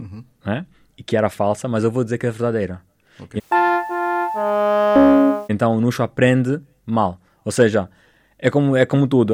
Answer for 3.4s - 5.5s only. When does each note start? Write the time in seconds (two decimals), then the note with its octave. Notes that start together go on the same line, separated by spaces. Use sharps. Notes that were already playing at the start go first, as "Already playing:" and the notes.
3.52 F4 A5
3.91 F4
4.37 G#3
4.96 C#4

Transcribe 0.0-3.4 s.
Uhum. Né? E que era falsa, mas eu vou dizer que é verdadeira. Okay.